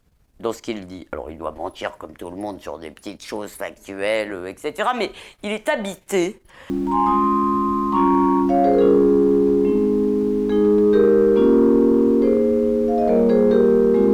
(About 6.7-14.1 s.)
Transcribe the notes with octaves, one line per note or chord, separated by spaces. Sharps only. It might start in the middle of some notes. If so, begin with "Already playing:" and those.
Already playing: G3 C#4 F4
A#5
G#5 C6
G#3 C#4 F4 C6 D#6
G3 C#4 F4 A#5 C#6
C#5 F5
G#4 C5
A#4
G3 C#4 F4 G#4
G#3 C4 D#4
G#3 D#4 G#4
G#4
G#4
G4 A#4
A#3 C#4 F4
A#3 D#4 G#4 C5
F5
D#5
G3 A#3 F4 A#4 C#5
G#4 C5
G4 A#4
G#3 C4 F4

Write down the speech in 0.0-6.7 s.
dans ce qu'il dit. Alors il doit mentir comme tout le monde sur des petites choses factuelles, etc. Mais il est habité